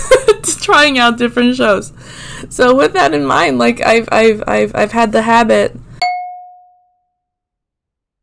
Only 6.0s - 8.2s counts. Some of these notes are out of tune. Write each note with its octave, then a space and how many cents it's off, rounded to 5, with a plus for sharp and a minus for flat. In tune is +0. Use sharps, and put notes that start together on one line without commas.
F#5 -45